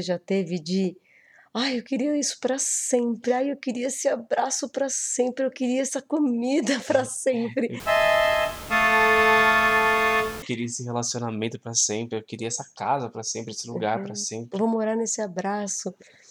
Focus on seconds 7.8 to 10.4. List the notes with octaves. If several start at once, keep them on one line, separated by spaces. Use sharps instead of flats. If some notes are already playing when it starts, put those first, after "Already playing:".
D#5 E5 G#5 A5 C6 E6
A3 A4 F5 A5 C#6 D#6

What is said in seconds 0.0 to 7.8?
já teve de Ai, eu queria isso para sempre. Ai, eu queria esse abraço para sempre. Eu queria essa comida para sempre. eu